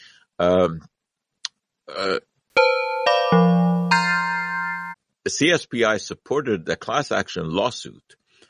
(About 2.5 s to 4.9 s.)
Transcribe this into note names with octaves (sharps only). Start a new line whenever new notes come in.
B4 C5 A5
D5 F5 B5 D6
F3
A#5 C6 F6 G6 A6 C7